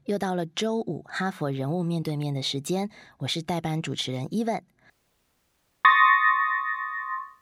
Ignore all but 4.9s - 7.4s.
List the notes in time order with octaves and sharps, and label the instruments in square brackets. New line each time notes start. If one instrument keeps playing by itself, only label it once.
[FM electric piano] C6 C#6 D#6 A6 A#6